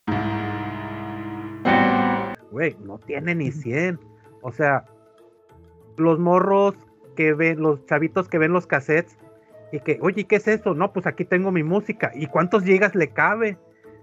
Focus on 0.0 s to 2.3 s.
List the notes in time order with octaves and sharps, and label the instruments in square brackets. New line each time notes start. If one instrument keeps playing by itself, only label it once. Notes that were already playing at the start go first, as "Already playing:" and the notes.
[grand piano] C2 G#2
[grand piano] A1 G3 C4 [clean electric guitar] B3 F#4 G4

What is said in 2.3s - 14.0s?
Güey, no tiene ni 100. O sea, los morros que ven, los chavitos que ven los cassettes y que, oye, ¿qué es eso? No, pues aquí tengo mi música. ¿Y cuántos gigas le cabe?